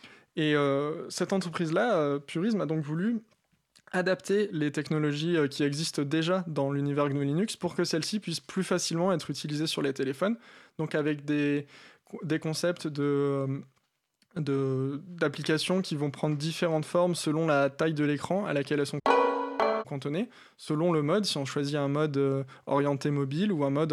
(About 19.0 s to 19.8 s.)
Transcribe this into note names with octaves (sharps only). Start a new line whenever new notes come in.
C#4 A#4 B4
A3 D5